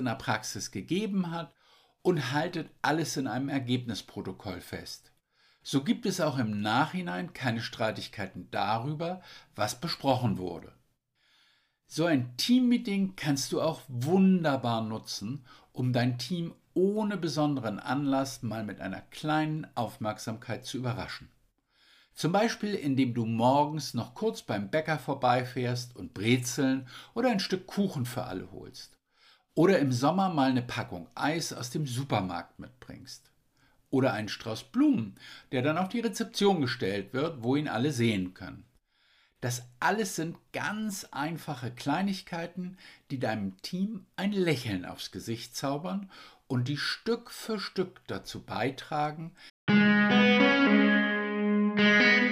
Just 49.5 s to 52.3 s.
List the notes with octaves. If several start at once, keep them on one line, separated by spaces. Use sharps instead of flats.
G#3
B3
C#4
G#3
G#3
B3